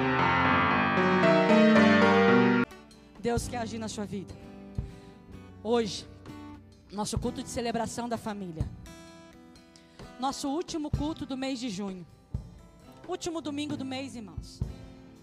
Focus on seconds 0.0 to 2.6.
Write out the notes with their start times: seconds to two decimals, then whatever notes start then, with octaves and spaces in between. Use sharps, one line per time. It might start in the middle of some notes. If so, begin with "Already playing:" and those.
Already playing: D#2 C3
0.19 F2
0.45 G1
0.71 G1
0.97 F#3
1.23 D#3 E5
1.49 A3 D#5
1.75 G2 D5
2.02 G3 A#4
2.28 B2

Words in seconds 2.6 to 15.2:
Deus quer agir na sua vida. Hoje, nosso culto de celebração da família. Nosso último culto do mês de junho. Último domingo do mês, irmãos.